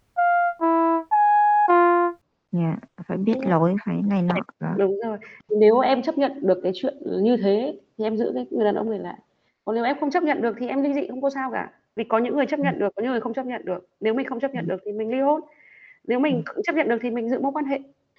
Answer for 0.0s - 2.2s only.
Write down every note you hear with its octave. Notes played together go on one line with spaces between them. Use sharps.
F5
E4
G#5
F4